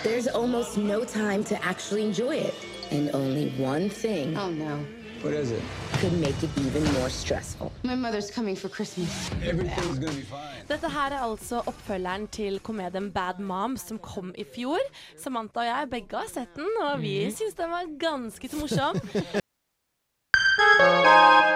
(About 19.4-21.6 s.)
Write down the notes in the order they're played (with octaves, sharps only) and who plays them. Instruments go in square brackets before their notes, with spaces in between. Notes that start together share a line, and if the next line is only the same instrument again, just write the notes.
[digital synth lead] G6
[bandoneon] G#4 A4 [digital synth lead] G#6
[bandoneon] F3 [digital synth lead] C#5
[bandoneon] D#4 C5 [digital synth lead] G#5